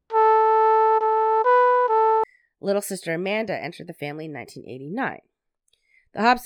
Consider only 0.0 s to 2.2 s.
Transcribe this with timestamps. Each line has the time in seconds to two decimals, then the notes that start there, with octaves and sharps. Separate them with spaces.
0.13 A4
1.01 A4
1.44 B4
1.88 A4